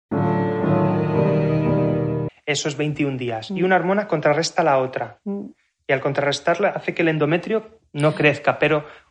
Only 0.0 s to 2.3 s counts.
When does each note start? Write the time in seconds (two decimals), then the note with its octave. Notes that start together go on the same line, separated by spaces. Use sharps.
0.11 A2 D3 F#3 A3 C#4 F4
0.62 A2 D#3 F#3 A3 C#4 F4
1.14 E2 B2 G3 A#3
1.65 E2 B2 G3 A#3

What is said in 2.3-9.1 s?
esos 21 días y mm. una hormona contrarresta la otra. Mm y al contrarrestarla hace que el endometrio no crezca, pero